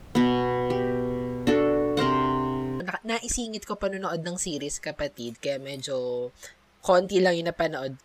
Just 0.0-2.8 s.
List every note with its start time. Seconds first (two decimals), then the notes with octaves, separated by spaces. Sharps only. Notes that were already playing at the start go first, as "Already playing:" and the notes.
0.15 B2 B3
0.70 G4
1.47 D4 F#4 A4
1.97 C3 A#4 C5 F#5